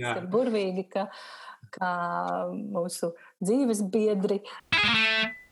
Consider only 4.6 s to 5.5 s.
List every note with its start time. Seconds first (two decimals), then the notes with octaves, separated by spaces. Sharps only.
4.73 E4
4.78 G#4
4.84 G#3
4.89 A#3
4.94 A3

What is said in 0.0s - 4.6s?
Tas ir burvīgi, ka, ka mūsu dzīves biedri